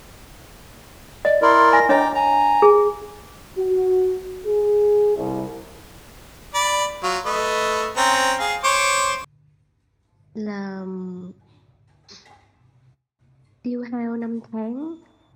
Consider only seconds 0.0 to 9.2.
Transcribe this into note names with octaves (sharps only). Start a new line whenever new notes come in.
D5 D#5
E4 A#4 D5 C6
G#5 A#6
D4 C#5 D#5 G5 A#5 D6
G#5 A#5
G#4
F#4
G#4
C2
D5 B5
F#3 F4
A3 B4 D#5
C4 C#4 A#5
G#4 F5
C5 C#5 D6